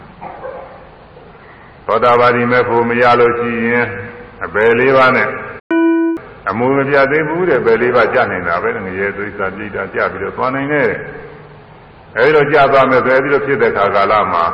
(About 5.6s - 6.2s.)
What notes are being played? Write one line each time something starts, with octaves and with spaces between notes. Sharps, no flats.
E4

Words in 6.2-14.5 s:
အမှုမပြသေးဘူးတဲ့ပယ်လေးပါးကြာနေတာပဲငရေသွေးစာပြိတာကြာပြီးတော့သွားနိုင်တယ်အဲဒီလိုကြာသွားမယ်ဆိုအဲဒီလိုဖြစ်တဲ့ခါကာလမှာ